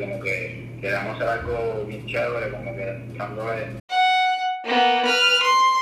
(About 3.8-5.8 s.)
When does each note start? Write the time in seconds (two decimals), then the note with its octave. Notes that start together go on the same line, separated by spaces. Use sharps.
3.90 F#5
4.64 A#3 B3
5.05 B4 F6
5.43 C6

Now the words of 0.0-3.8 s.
Como que queremos hacer algo bien chévere, como que dándole